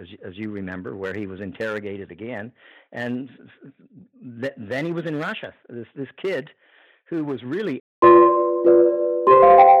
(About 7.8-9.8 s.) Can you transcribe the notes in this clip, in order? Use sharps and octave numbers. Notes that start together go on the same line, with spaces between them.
F4 B4 D5 C6
F4 B4 D5
G4 C5 C6
F5
G5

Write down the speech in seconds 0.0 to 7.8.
as, as you remember, where he was interrogated again. And th- then he was in Russia. This, this kid who was really